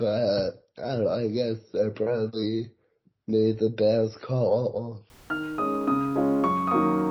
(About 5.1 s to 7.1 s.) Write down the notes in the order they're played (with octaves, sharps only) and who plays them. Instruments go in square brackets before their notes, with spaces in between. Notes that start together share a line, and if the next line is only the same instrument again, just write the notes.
[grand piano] D#3 F6
G#3 C#4 D#6
C#3 D#6
G#3 C#4 F4
F#2 C#6
D#6
D#3 F#3 A#3 C#6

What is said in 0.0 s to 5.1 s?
but I don't know, I guess I probably made the best call